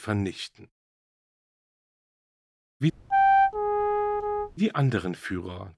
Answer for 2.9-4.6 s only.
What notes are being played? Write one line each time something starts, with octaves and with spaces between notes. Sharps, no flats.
G5
G#4
G#4